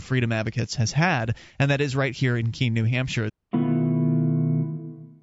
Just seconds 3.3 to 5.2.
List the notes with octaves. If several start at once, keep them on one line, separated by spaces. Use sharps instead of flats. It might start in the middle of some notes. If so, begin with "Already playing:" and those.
B2 D#3 A3 B3 E4 F4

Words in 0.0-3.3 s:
freedom advocates, has had, and that is right here in Keene, New Hampshire.